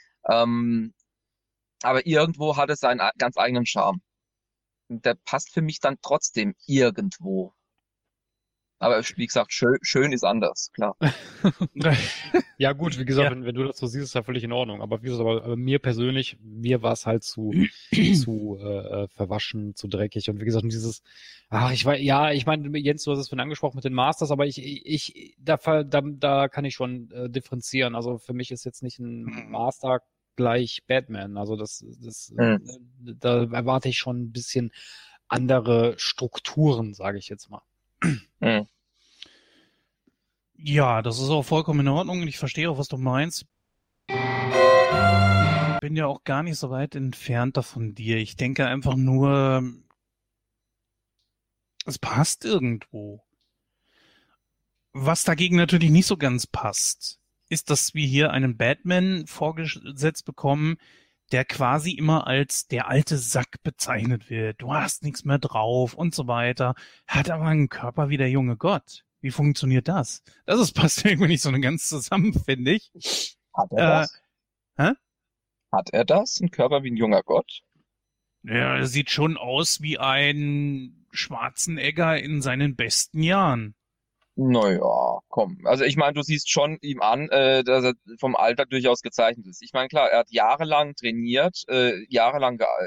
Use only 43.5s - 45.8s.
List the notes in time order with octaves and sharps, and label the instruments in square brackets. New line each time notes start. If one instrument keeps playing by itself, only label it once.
[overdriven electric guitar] B2 G4
[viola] F#4 C5 [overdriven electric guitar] D#5 E5
[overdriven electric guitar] D2 G2 [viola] F5
[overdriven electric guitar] D#3 D4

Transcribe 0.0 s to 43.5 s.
Ähm, aber irgendwo hat es seinen ganz eigenen Charme. Der passt für mich dann trotzdem irgendwo aber wie gesagt, schön, schön ist anders, klar. ja gut, wie gesagt, ja. wenn, wenn, du das so siehst, ist ja völlig in Ordnung. Aber wie gesagt, aber, aber mir persönlich, mir war es halt zu, zu äh, äh, verwaschen, zu dreckig. Und wie gesagt, dieses, ach, ich weiß, ja, ich meine, Jens, du hast es vorhin angesprochen mit den Masters, aber ich, ich, da, da, da kann ich schon äh, differenzieren. Also für mich ist jetzt nicht ein mhm. Master gleich Batman. Also das, das Mhm. da erwarte ich schon ein bisschen andere Strukturen, sage ich jetzt mal. Mhm. Ja, das ist auch vollkommen in Ordnung und ich verstehe auch, was du meinst.